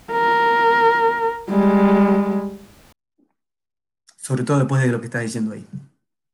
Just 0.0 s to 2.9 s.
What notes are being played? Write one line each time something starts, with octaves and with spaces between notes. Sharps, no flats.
A#4
G3 G#3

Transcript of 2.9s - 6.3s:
Sobre todo después de lo que está diciendo ahí.